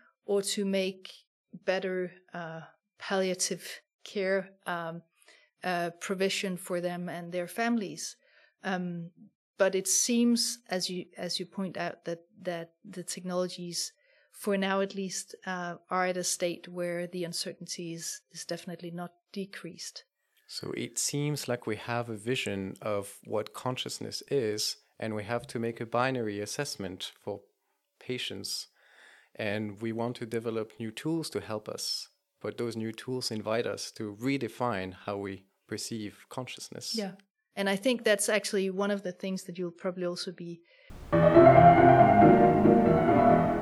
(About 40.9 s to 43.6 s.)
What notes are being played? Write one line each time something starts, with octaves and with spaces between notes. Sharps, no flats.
E2 D5
D#5
C3 F3 E5
F5
E2 G5
F5
C3 F3 F#5
G5
G#2 F5
D#3 F#3 A#3 D4
G#2
D#3 F#3 A#3 D4
E2 E5
F#5
B2 G#3 B3 D4 F5
E5
E2 D#5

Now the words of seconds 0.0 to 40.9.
or to make better uh, palliative care um, uh, provision for them and their families. Um, but it seems, as you as you point out, that that the technologies, for now at least, uh, are at a state where the uncertainty is, is definitely not decreased. So it seems like we have a vision of what consciousness is, and we have to make a binary assessment for patients. And we want to develop new tools to help us but those new tools invite us to redefine how we perceive consciousness. Yeah. and I think that's actually one of the things that you'll probably also be